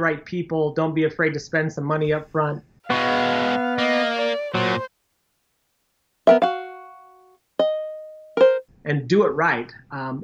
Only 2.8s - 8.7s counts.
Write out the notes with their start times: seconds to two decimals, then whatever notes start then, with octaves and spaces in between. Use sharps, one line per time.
2.90 B2 G#3 B3 F5 C#6
3.78 A#3 D#5
4.16 D5
4.54 A#2 F#3 C5
6.27 B3 A#4 E5
6.42 F#4 F5
7.59 D#5
8.37 A#4 C5